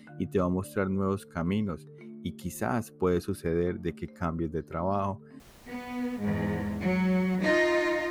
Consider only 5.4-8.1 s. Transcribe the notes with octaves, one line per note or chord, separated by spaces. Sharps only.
B3
E2 G#2
F#3
D#4 F4 D#5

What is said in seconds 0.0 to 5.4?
y te va a mostrar nuevos caminos. Y quizás puede suceder de que cambies de trabajo,